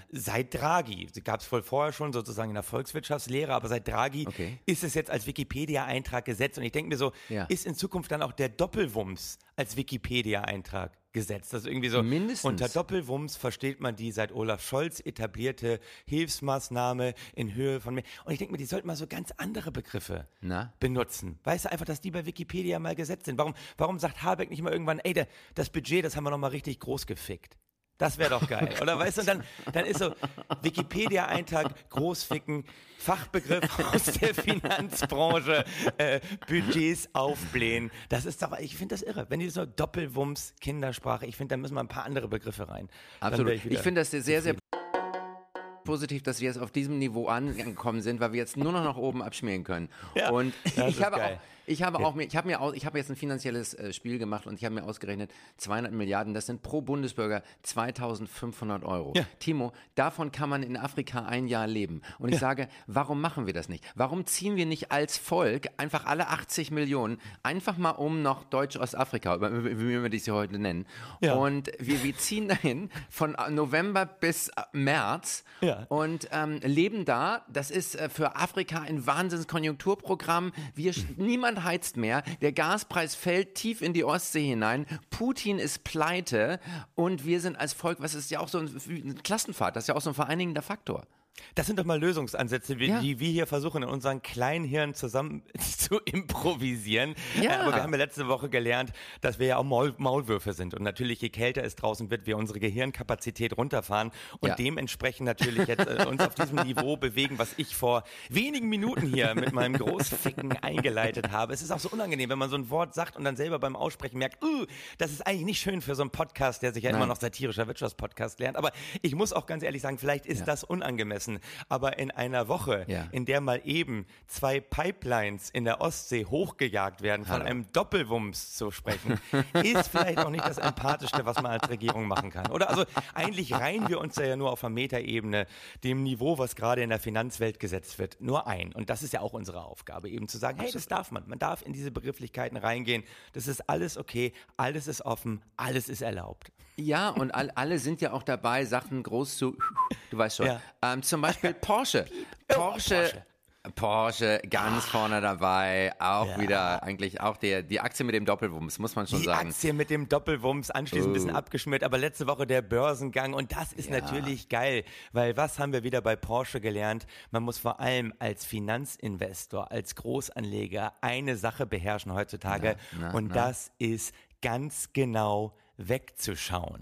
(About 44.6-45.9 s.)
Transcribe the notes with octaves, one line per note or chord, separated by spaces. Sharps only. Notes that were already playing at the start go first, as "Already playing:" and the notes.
F3
F#3
F#3
F#3